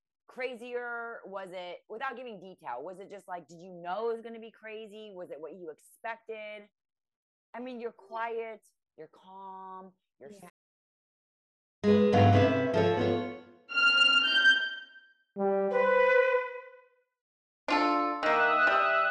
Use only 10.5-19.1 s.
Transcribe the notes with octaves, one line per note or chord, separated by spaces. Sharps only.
G#3 B4
G#2 D3 F#3 G#3 B3 F5
C3 C#4 B4 C5 E5
F3 A4 C#5
B3 F4 C#5
F6
G6
G3
B4 C5
D4 F4 A4
D#3 A#3 E5 D#6 F#6
G3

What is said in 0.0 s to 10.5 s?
crazier? Was it without giving detail? Was it just like, did you know it was going to be crazy? Was it what you expected? I mean, you're quiet, you're calm, you're Yeah.